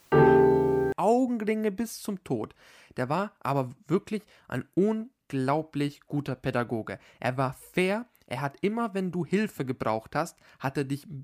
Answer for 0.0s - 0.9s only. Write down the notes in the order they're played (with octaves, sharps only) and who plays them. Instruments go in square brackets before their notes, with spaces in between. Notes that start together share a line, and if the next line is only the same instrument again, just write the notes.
[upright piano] D#2 C#3 E3 G4 A4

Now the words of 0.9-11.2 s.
Augenringe bis zum Tod. Der war aber wirklich ein unglaublich guter Pädagoge. Er war fair, er hat immer, wenn du Hilfe gebraucht hast, hat er dich